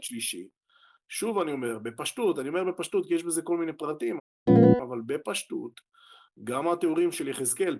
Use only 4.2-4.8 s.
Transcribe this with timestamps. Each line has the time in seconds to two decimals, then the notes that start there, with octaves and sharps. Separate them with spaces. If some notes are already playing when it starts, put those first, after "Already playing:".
4.47 A#2 F3 G#3 B3 C#4 F4
4.55 A#3
4.63 B3